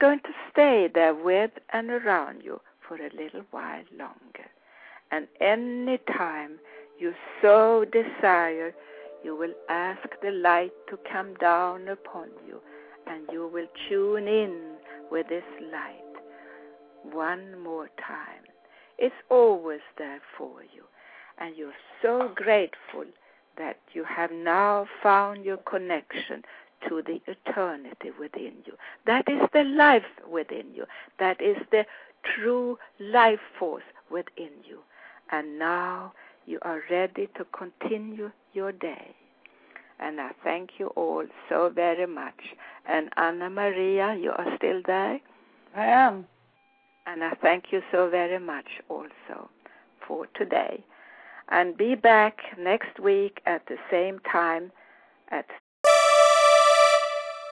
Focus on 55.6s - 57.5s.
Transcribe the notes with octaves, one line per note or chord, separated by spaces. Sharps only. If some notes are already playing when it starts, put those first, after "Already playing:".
D5 E5 D6